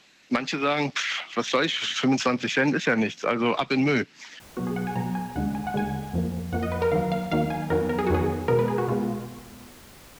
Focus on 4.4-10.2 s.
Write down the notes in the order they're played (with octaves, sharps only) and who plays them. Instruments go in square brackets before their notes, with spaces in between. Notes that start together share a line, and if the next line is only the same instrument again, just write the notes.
[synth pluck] B2 F#3 B3 F#4
G#4
F#5
G#5
B2 F#3 B3 A#5
G#5
D#2 D3 G#3 F#5
G#5
F#5
D#2 D3 G#3 G#5
F2 F3 A#3
F2 F3 A#3 F#5
D#5
B4
A#4
D#2 D#3 F#3 A#3 F5
F5
D#2 D#3 F#3 A#3 F5
G#5
F2 D#3 F#3 B3 A#4
A#4
G#4
F#4
F2 D#3 F#3 B3 G#4
B2 G#3 B3 A#4
B4
G#4
F#4
B2 G#3 B3 F4